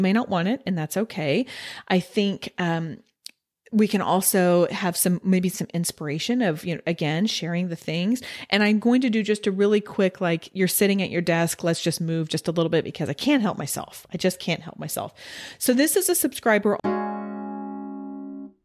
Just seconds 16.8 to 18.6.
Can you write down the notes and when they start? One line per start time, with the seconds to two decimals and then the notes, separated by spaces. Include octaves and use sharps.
16.84 G#3 C#4 F#4 C#5 D5 F5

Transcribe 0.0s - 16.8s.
may not want it, and that's okay. I think, um, we can also have some maybe some inspiration of you know again sharing the things. And i'm going to do just a really quick like you're sitting at your desk. Let's just move just a little bit because i can't help myself. I just can't help myself. So this is a subscriber